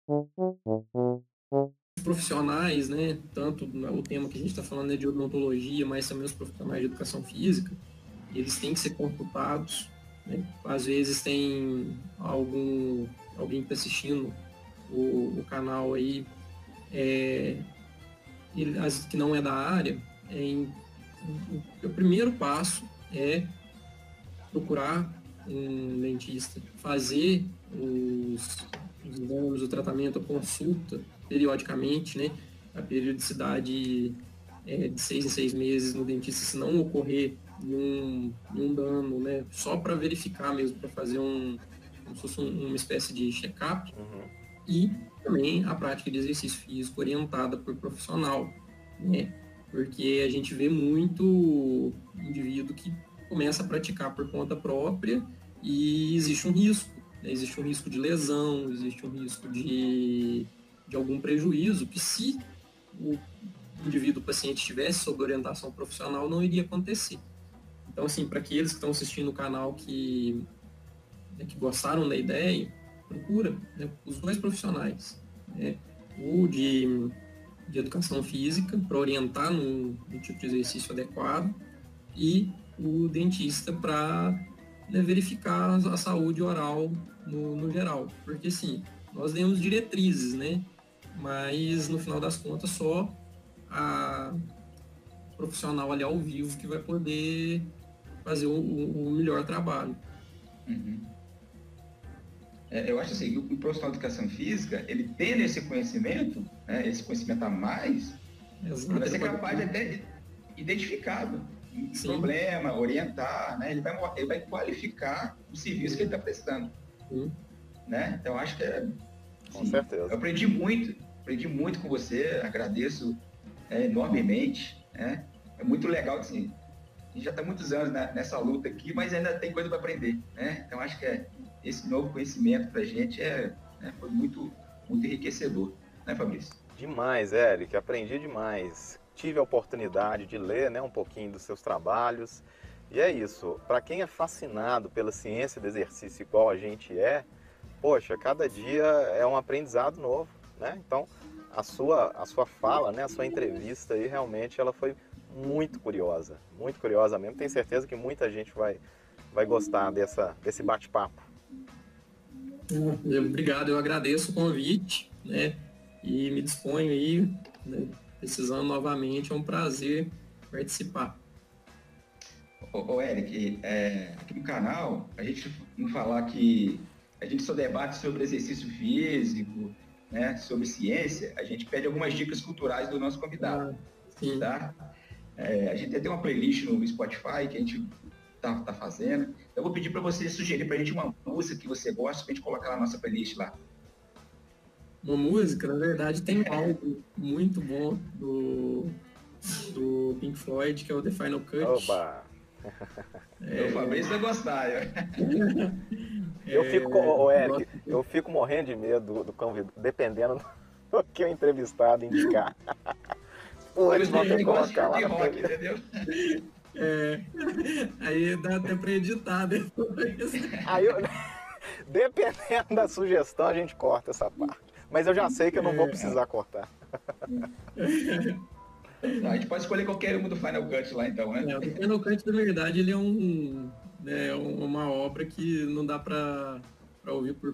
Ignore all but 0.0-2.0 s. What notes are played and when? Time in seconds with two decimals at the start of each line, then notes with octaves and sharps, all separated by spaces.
0.09 D3
0.39 F#3
0.66 A2
0.95 B2
1.53 C#3